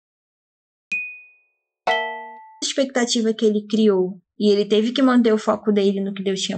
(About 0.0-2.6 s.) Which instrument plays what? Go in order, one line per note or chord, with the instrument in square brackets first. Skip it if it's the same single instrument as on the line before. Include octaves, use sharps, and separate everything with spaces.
[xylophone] D#7
[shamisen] A#3 E5 F#5 [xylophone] A5 B6 G7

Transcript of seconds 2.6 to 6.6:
expectativa que ele criou. E ele teve que manter o foco dele no que Deus tinha